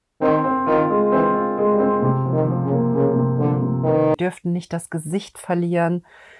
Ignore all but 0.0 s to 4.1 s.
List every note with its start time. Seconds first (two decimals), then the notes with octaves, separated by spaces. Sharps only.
0.21 D#3 C4
0.44 C4
0.66 D#3 F4
0.90 G#3
1.12 E3 C4
1.34 F4
1.58 G#3
1.73 G3
1.79 C4
2.02 C3
2.26 F3
2.33 D#3
2.48 F3
2.63 C#3
2.70 A#3
2.93 C#3 A#3
3.16 C3
3.38 D3 F3
3.62 C3
3.84 D#3 B4